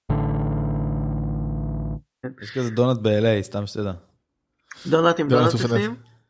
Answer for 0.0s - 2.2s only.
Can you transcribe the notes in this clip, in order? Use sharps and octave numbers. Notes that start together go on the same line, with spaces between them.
A1 A2 D3